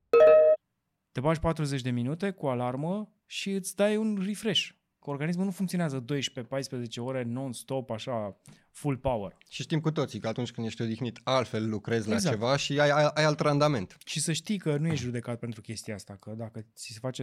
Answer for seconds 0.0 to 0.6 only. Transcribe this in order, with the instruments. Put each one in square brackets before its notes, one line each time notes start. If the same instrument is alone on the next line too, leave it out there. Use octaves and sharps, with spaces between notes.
[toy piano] A#4
D#5
A#4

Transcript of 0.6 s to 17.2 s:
te bagi 40 de minute cu alarmă și îți dai un refresh. Că organismul nu funcționează 12-14 ore non-stop, așa, full power. Și știm cu toții că atunci când ești odihnit, altfel lucrezi Exact. la ceva și ai, ai, ai alt randament. Și să știi că nu ești judecat pentru chestia asta, că dacă ți se face